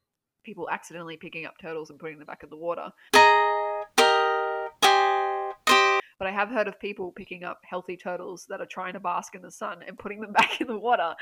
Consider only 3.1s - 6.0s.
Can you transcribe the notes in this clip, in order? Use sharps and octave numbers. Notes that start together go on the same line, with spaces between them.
G#4 D#5 A#5
G4 A#4 D#5
G4 C5 D#5 G#5
G4 C5 D#5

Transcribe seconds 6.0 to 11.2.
But I have heard of people picking up healthy turtles that are trying to bask in the sun and putting them back in the water.